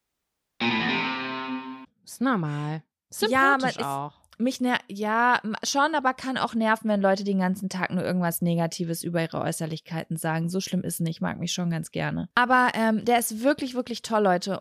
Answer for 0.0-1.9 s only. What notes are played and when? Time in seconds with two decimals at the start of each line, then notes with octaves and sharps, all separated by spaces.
0.61 A#2
0.70 A2
0.80 E2
0.89 C3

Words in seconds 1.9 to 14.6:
ist normal. Ja, Sympathisch ist- auch. Mich ner ja, schon, aber kann auch nerven, wenn Leute den ganzen Tag nur irgendwas Negatives über ihre Äußerlichkeiten sagen. So schlimm ist nicht, mag mich schon ganz gerne. Aber ähm, der ist wirklich, wirklich toll, Leute.